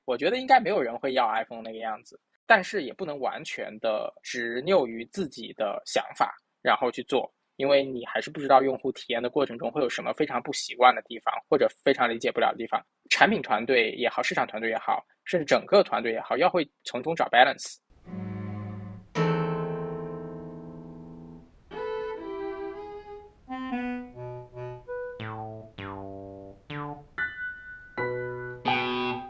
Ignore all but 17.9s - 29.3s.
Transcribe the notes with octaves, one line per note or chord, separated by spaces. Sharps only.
G#2 F#3
E2 D#3 A3 C4
A4 B4
E4 G4
G#4
C4
B3
B2
B2
B4
A2
G2
D3
F#6 A6 B6
B2 B4 B6
B2 G#4 G5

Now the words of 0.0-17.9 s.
我觉得应该没有人会要 iPhone 那个样子。但是也不能完全的执拗于自己的想法，然后去做，因为你还是不知道用户体验的过程中会有什么非常不习惯的地方，或者非常理解不了的地方。产品团队也好，市场团队也好，甚至整个团队也好，要会从中找 balance。